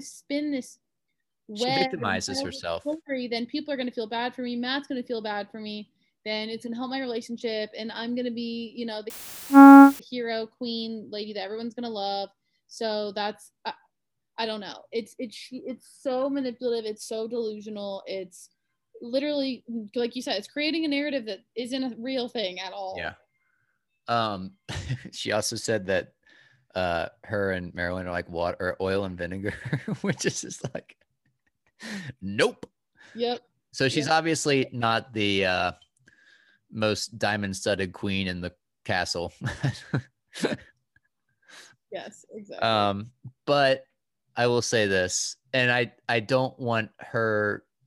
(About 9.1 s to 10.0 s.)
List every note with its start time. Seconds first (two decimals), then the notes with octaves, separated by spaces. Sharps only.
9.52 C#4